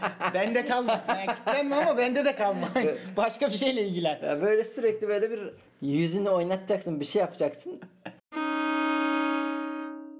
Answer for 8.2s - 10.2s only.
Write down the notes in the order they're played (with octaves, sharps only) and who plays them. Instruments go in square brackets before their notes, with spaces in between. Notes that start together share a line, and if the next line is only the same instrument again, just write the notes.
[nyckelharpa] C#4 D#4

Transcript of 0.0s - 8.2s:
bende kalma. Yani kitlenme ama bende de kalma. Başka bir şeyle ilgilen. Ya böyle sürekli böyle bir yüzünü oynatacaksın, bir şey yapacaksın.